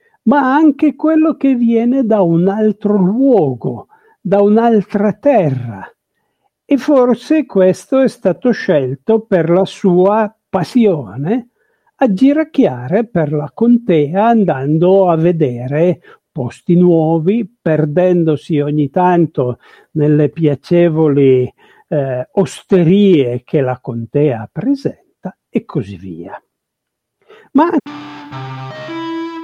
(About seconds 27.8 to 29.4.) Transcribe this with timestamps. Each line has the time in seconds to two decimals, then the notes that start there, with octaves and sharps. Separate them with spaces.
27.87 C2 D4
28.32 C3
28.71 C#3 D#5
28.88 E4